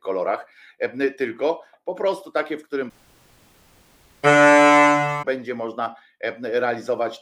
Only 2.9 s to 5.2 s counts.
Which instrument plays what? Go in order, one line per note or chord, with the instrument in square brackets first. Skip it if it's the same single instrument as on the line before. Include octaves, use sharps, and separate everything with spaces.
[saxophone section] D3